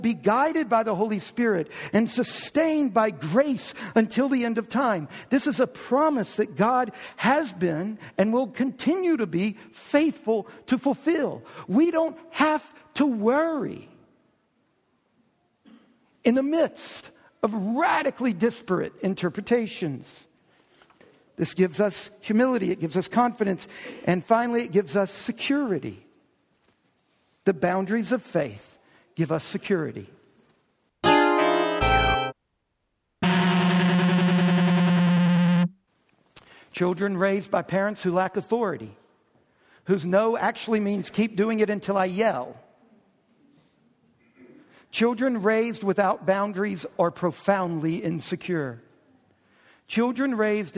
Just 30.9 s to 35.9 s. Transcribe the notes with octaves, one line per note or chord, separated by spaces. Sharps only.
D4 F4 G#4 D#5
F3 D#4 E4
A1 C3 A4 E5 G5
F3 F#3